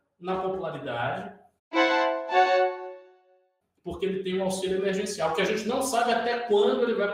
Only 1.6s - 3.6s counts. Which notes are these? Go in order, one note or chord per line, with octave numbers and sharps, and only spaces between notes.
E4 C5 F#5 A5
F#4 C#5 F#5 A5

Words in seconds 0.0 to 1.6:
na popularidade